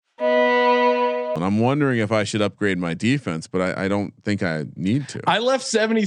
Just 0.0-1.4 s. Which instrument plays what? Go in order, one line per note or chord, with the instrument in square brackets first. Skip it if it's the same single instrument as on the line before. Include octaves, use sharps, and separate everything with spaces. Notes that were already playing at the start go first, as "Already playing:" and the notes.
[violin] B3 [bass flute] D#5